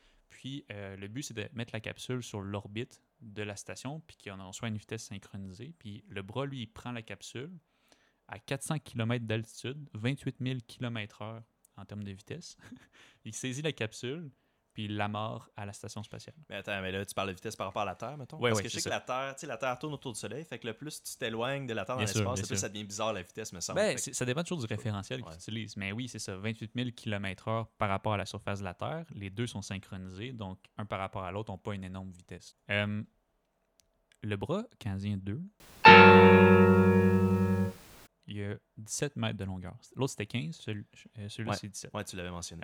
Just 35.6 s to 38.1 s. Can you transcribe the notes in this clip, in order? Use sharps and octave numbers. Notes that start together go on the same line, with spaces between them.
G2 F3 F#3 A#4 A5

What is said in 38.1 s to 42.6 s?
il y a 17 mètres de longueur. L'autre, c'était 15, celui- euh, celui-là, Ouais. c'est 17. Ouais, tu l'avais mentionné.